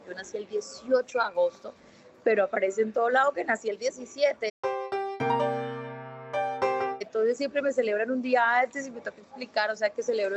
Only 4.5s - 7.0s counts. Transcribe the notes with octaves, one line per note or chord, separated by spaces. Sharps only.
G4 C5
G4
C3 A#3 G5
A#5
D5 G5
D5 G5
G4 C5
G4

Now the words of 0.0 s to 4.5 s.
Yo nací el 18 de agosto, pero aparece en todo lado que nací el 17.